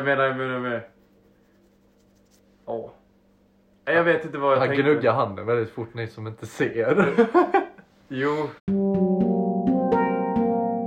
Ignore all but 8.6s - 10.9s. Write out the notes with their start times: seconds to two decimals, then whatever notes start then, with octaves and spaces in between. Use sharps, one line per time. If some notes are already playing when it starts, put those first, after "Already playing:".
8.68 G3
8.94 F#3
9.20 A#3
9.67 C4
9.92 A#4
10.36 A#3